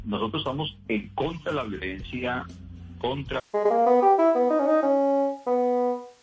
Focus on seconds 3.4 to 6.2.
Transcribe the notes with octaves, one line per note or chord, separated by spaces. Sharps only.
G#3
G#3
A#3
B3
G4
E4
B3
D#4
C#4
D#4
C#4
B3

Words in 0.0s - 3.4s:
nosotros estamos en contra de la violencia contra